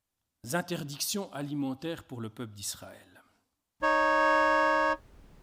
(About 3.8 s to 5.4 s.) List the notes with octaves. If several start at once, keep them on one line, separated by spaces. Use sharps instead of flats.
D#4 C#5